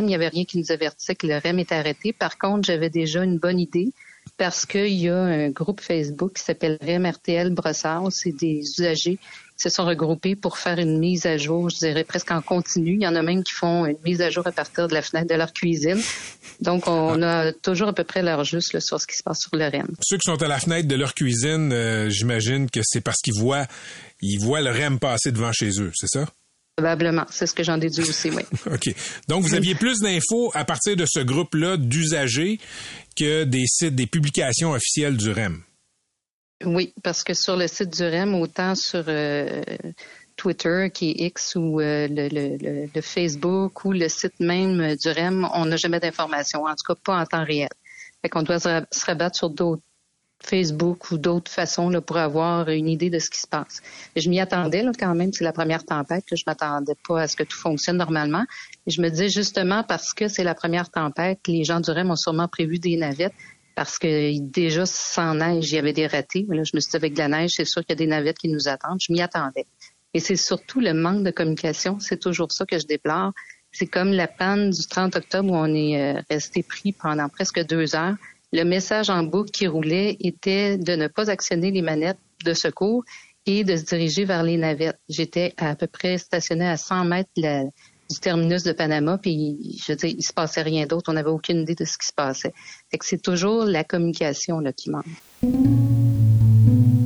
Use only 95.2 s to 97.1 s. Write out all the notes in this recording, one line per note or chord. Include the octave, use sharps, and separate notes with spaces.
B3
C4
A#2 C#4
A#2
A2
A2
B2 B3